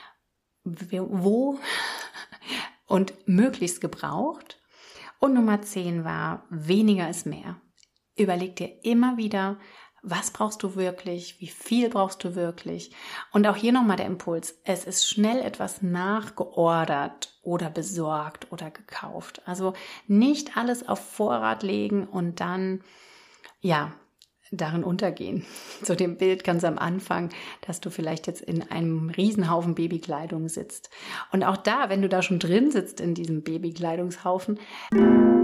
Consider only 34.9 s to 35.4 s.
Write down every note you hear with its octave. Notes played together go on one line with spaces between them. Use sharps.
A3 B3 F4 G4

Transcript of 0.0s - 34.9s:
Wo und möglichst gebraucht. Und Nummer zehn war weniger ist mehr. Überleg dir immer wieder, was brauchst du wirklich, wie viel brauchst du wirklich. Und auch hier nochmal der Impuls, es ist schnell etwas nachgeordert oder besorgt oder gekauft. Also nicht alles auf Vorrat legen und dann, ja, darin untergehen. Zu dem Bild ganz am Anfang, dass du vielleicht jetzt in einem Riesenhaufen Babykleidung sitzt. Und auch da, wenn du da schon drin sitzt in diesem Babykleidungshaufen,